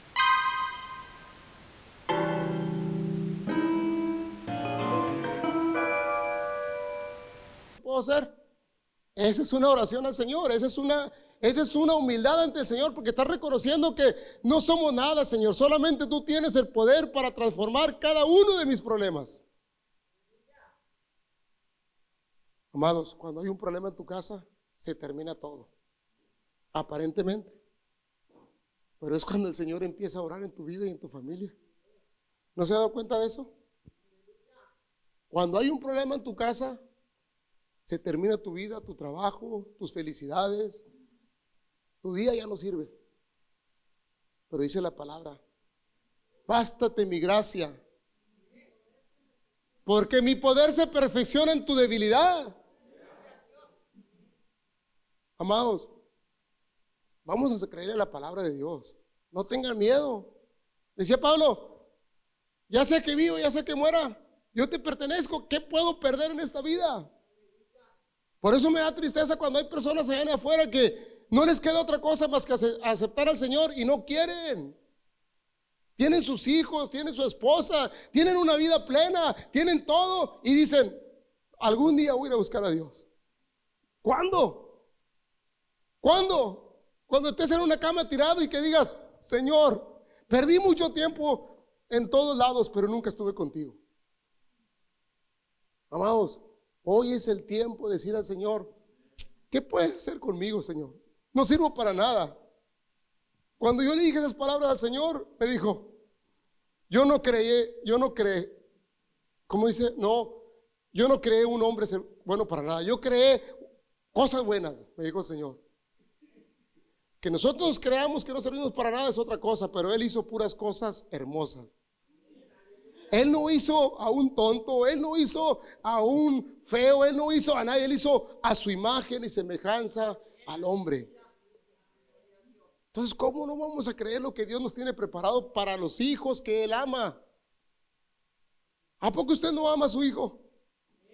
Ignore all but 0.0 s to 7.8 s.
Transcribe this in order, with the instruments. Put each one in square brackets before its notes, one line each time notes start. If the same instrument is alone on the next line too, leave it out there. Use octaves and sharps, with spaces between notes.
[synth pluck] B5 C6 D#6 G6
[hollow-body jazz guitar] C#3 E3 G3 F#4 A5 C6
G#3 D#4 E4
[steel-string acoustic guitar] A#2 C#4 D4
[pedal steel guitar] G#4
[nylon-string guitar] F#3 G#3 A#3 [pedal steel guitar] C5 D5 C6
[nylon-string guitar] E4 B4
[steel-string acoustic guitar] C#3
[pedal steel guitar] C#4 D4 G6 [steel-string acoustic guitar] A#4
[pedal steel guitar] E4
B4 D5 F5 G#5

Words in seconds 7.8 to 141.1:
puedo hacer. Esa es una oración al Señor, esa es una, esa es una humildad ante el Señor porque estás reconociendo que no somos nada, Señor, solamente tú tienes el poder para transformar cada uno de mis problemas. Amados, cuando hay un problema en tu casa, se termina todo. Aparentemente. Pero es cuando el Señor empieza a orar en tu vida y en tu familia. ¿No se ha dado cuenta de eso? Cuando hay un problema en tu casa, se termina tu vida, tu trabajo, tus felicidades. Tu día ya no sirve. Pero dice la palabra, bástate mi gracia, porque mi poder se perfecciona en tu debilidad. Amados, vamos a creerle la palabra de Dios. No tengan miedo. Decía Pablo, ya sé que vivo, ya sé que muera. Yo te pertenezco. ¿Qué puedo perder en esta vida? Por eso me da tristeza cuando hay personas allá afuera que no les queda otra cosa más que aceptar al Señor y no quieren. Tienen sus hijos, tienen su esposa, tienen una vida plena, tienen todo y dicen, algún día voy a a buscar a Dios. ¿Cuándo? ¿Cuándo? Cuando estés en una cama tirado y que digas, Señor, perdí mucho tiempo en todos lados, pero nunca estuve contigo. Amados, hoy es el tiempo de decir al Señor, ¿qué puedes hacer conmigo, Señor? No sirvo para nada. Cuando yo le dije esas palabras al Señor, me dijo, yo no creí, yo no creé, ¿cómo dice? No, yo no creé un hombre ser bueno para nada. Yo creé cosas buenas, me dijo el Señor. Que nosotros creamos que no servimos para nada es otra cosa, pero Él hizo puras cosas hermosas. Él no hizo a un tonto, Él no hizo a un feo, Él no hizo a nadie, Él hizo a su imagen y semejanza al hombre. Entonces, ¿cómo no vamos a creer lo que Dios nos tiene preparado para los hijos que Él ama? ¿A poco usted no ama a su hijo?